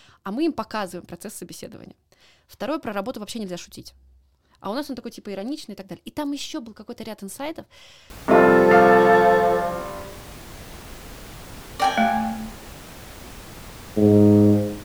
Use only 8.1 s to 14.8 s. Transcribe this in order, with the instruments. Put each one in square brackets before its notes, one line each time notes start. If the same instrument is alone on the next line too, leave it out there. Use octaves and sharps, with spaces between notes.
[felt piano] G2 C4 F4 [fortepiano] C3 [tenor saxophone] F3 [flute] A4
[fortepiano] C2 F5
[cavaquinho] D5 G5 G#5
[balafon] A3
[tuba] G#2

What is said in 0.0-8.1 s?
а мы им показываем процесс собеседования. Второе, про работу вообще нельзя шутить. А у нас он такой типа ироничный и так далее. И там еще был какой-то ряд инсайтов,